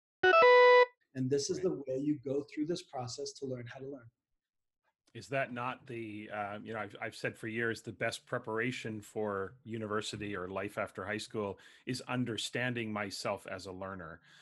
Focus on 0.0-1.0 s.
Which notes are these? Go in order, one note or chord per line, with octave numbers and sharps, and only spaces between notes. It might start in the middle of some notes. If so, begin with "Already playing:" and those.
F#4
E5
B4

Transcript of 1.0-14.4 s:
And this is the way you go through this process to learn how to learn. Is that not the, uh, you know, I've, I've said for years the best preparation for university or life after high school is understanding myself as a learner,